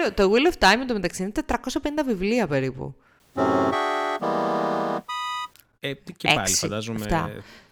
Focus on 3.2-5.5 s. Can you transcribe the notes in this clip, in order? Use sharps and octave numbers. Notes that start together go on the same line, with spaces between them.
F#2 A2 C3 C4 C#4
D4 F#4 G#4 E5 G5 C#6
E3 G3 G#3 A#3 B3
B5 D#6